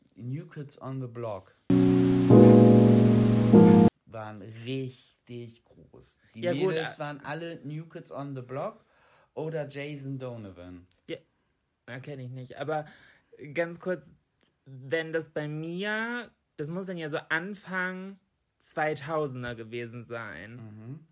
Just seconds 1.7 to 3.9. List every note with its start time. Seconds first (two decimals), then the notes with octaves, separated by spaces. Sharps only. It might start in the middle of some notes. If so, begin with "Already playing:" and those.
Already playing: B2 F#3 C#4 F#4
2.30 A#2 G#3 B3 D#4 F#4
3.53 G#2 F3 A#3